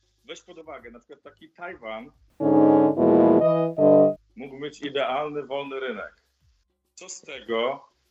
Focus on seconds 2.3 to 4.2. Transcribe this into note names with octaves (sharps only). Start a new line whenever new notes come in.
G#2 D3 C#4 D#4
E2 B2 F3 G#3 A#3 E4
E3 D#5
G2 D3 D#5